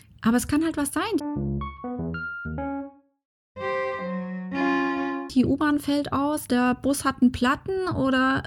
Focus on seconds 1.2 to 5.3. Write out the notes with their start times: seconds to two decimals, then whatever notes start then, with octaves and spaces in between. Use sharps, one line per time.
1.21 D4
1.36 C#2
1.61 C#6
1.84 B3
1.99 E2
2.14 F6
2.45 D#2
2.58 C#4
3.59 G4 C5
4.03 F#3
4.53 C#4 F4